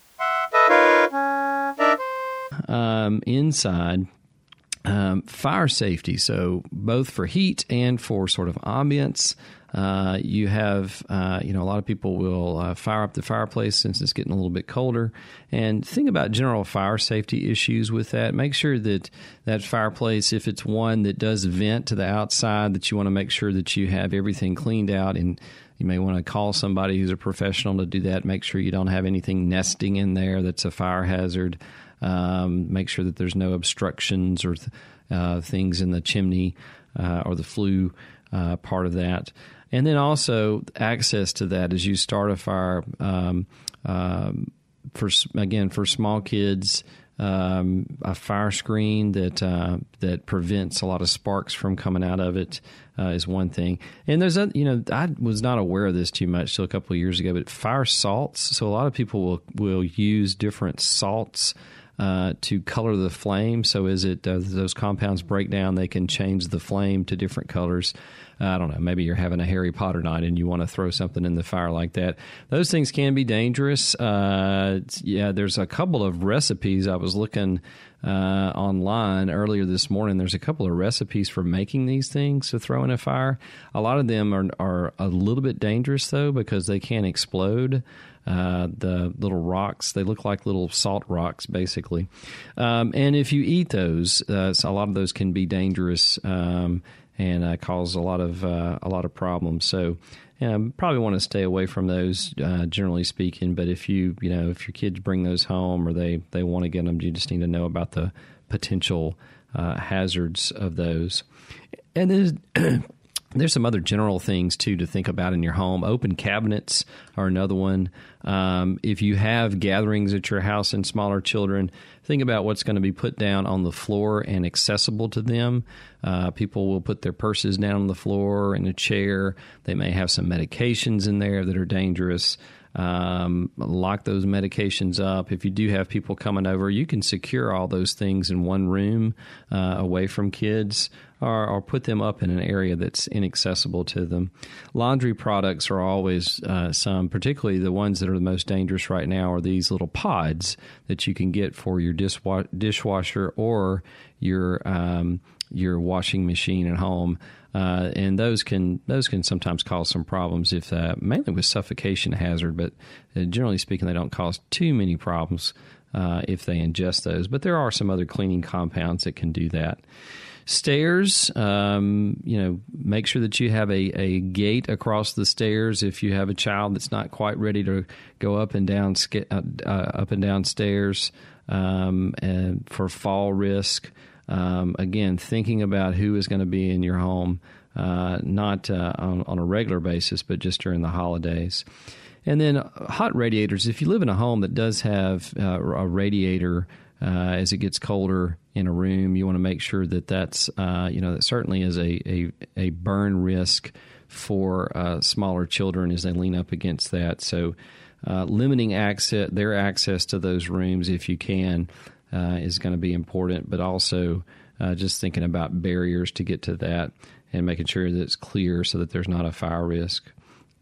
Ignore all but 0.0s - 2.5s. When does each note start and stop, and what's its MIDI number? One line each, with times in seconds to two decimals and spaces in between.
0.20 0.44 76
0.20 0.44 78
0.20 0.44 84
0.53 0.67 69
0.53 0.67 71
0.53 0.67 75
0.53 0.67 76
0.69 1.05 63
0.69 1.05 65
0.69 1.05 70
0.69 1.05 71
0.69 1.05 73
0.69 1.05 77
1.12 1.70 61
1.79 1.93 62
1.79 1.93 63
1.79 1.93 70
1.79 1.93 74
1.79 1.93 76
1.79 1.93 82
1.99 2.46 72